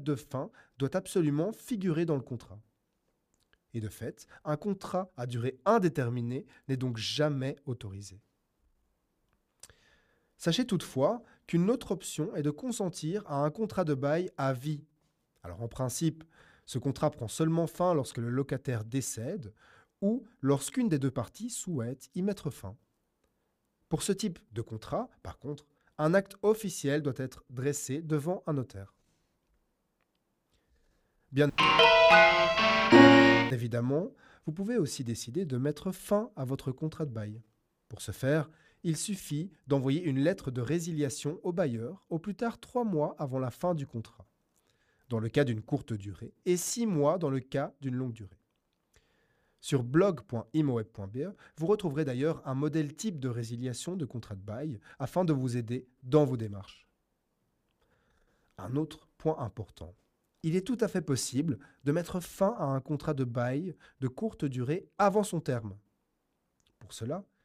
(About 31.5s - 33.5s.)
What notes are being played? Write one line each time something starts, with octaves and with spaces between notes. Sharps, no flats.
D#3 F#3 C6 F7
A#4 B4 E5 A#5
F3 G#5 D#6 F#6
G3 A3
A#2 C#4 A#4 F#5 A#6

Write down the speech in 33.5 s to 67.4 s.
évidemment, vous pouvez aussi décider de mettre fin à votre contrat de bail. Pour ce faire, il suffit d'envoyer une lettre de résiliation au bailleur au plus tard trois mois avant la fin du contrat, dans le cas d'une courte durée, et six mois dans le cas d'une longue durée. Sur blog.imoweb.be, vous retrouverez d'ailleurs un modèle type de résiliation de contrat de bail afin de vous aider dans vos démarches. Un autre point important, il est tout à fait possible de mettre fin à un contrat de bail de courte durée avant son terme. Pour cela,